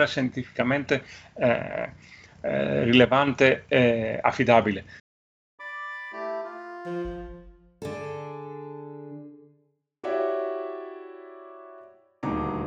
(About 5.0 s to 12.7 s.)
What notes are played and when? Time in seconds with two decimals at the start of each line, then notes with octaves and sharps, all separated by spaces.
5.60 D5 B5 D6
6.12 A3 E4 G4
6.44 F4
6.86 F3
7.05 G1
7.82 D3 G#4 A4
10.04 E4 F#4 G4 C#5 D5 E5
12.23 D#1 D2 D4 D#4 A#5 D6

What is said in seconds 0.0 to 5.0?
scientificamente eh, eh, rilevante e affidabile.